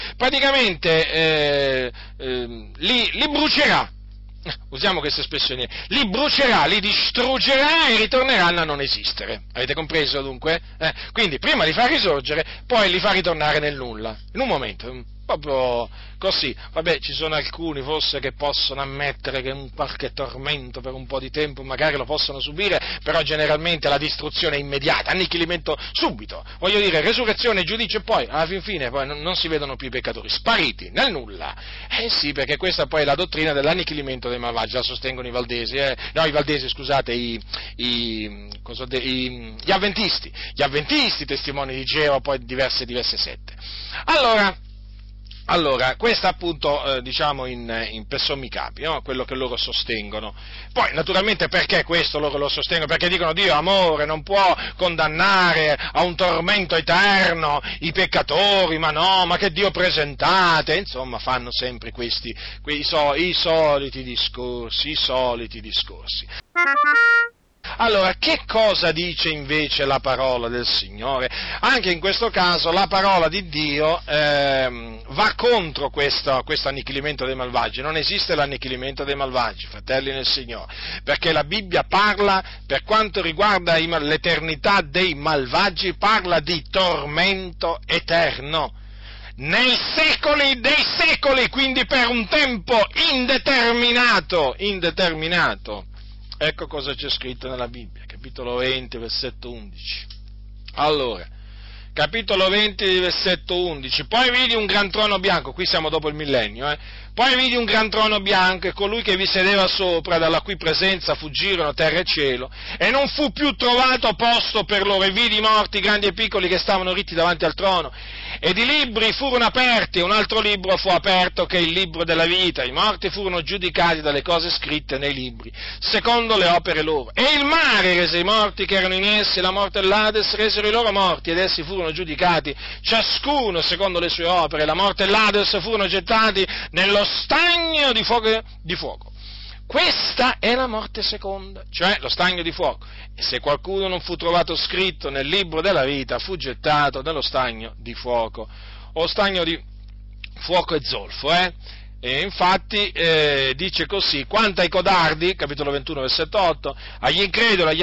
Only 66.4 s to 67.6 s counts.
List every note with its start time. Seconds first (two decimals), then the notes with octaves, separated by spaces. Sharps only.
66.57 F4
66.66 C#4
66.75 D5
66.84 D4
66.94 A#4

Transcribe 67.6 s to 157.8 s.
Allora, che cosa dice invece la parola del Signore? Anche in questo caso la parola di Dio eh, va contro questo, questo questo annichilimento dei malvagi, non esiste l'annichilimento dei malvagi, fratelli nel Signore, perché la Bibbia parla, per quanto riguarda l'eternità dei malvagi, parla di tormento eterno nei secoli dei secoli, quindi per un tempo indeterminato, indeterminato. Ecco cosa c'è scritto nella Bibbia, capitolo 20, versetto 11. Allora, capitolo 20, versetto 11. Poi vidi un gran trono bianco, qui siamo dopo il millennio, eh? Poi vidi un gran trono bianco e colui che vi sedeva sopra, dalla cui presenza fuggirono terra e cielo, e non fu più trovato posto per loro, e vidi i morti, grandi e piccoli, che stavano ritti davanti al trono, ed i libri furono aperti, e un altro libro fu aperto che è il libro della vita, i morti furono giudicati dalle cose scritte nei libri, secondo le opere loro, e il mare rese i morti che erano in essi, la morte e l'Ades resero i loro morti, ed essi furono giudicati, ciascuno secondo le sue opere, la morte e l'Ades furono gettati nello lo stagno di fuoco, di fuoco. Questa è la morte seconda, cioè lo stagno di fuoco. E se qualcuno non fu trovato scritto nel libro della vita, fu gettato nello stagno di fuoco, o stagno di fuoco e zolfo, eh? E infatti eh, dice così, quanto ai codardi, capitolo 21, versetto 8, agli increduli, agli